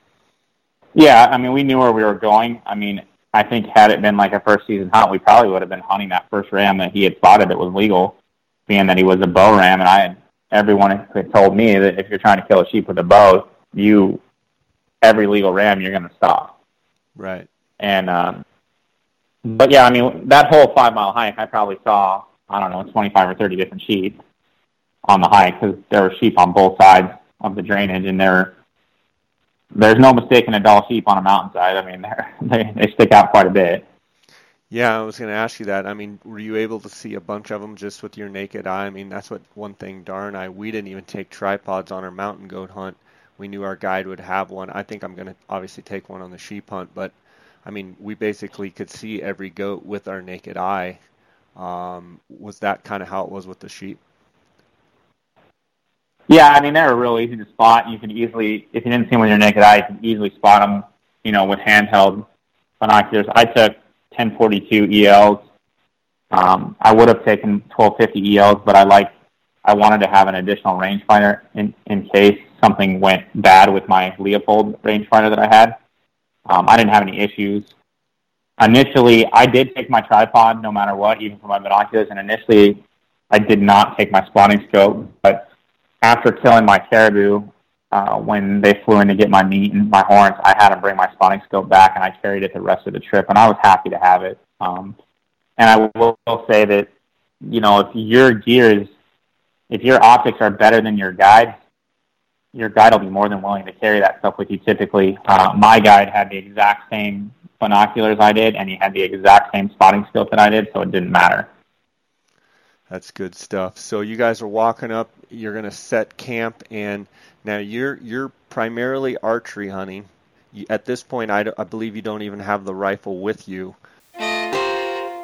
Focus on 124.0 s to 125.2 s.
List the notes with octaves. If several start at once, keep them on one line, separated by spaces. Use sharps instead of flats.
A3 F4 D#5
F#4 G4 A#4 C5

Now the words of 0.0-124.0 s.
Yeah, I mean, we knew where we were going. I mean, I think had it been like a first season hunt, we probably would have been hunting that first ram that he had spotted that was legal, being that he was a bow ram. And I had everyone had told me that if you're trying to kill a sheep with a bow, you every legal ram you're going to stop. Right. And um, but yeah, I mean, that whole five mile hike, I probably saw, I don't know, 25 or 30 different sheep on the hike because there were sheep on both sides of the drainage and there, there's no mistaking a Dall sheep on a mountainside. I mean, they they stick out quite a bit. Yeah, I was going to ask you that. I mean, were you able to see a bunch of them just with your naked eye? I mean, that's what one thing. Darn, I we didn't even take tripods on our mountain goat hunt. We knew our guide would have one. I think I'm going to obviously take one on the sheep hunt, but I mean, we basically could see every goat with our naked eye. Um, was that kind of how it was with the sheep? Yeah, I mean, they were real easy to spot. You could easily, if you didn't see them with your naked eye, you could easily spot them, you know, with handheld binoculars. I took 1042 ELs. Um, I would have taken 1250 ELs, but I like I wanted to have an additional rangefinder in in case something went bad with my Leupold rangefinder that I had. Um, I didn't have any issues. Initially, I did take my tripod no matter what, even for my binoculars. And initially, I did not take my spotting scope. But after killing my caribou, uh, when they flew in to get my meat and my horns, I had to bring my spotting scope back, and I carried it the rest of the trip, and I was happy to have it. Um, and I will say that, you know, if your gear is, if your optics are better than your guide, your guide will be more than willing to carry that stuff with you. Typically, uh, my guide had the exact same binoculars I did, and he had the exact same spotting scope that I did, so it didn't matter. That's good stuff. So you guys are walking up. You're going to set camp, and now you're you're primarily archery hunting. At this point, I, I believe you don't even have the rifle with you,